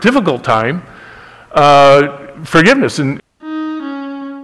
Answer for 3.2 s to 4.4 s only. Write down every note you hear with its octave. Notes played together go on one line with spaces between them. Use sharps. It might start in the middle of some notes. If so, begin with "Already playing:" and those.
D#4
C#4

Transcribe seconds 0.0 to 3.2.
difficult time uh, forgiveness, and,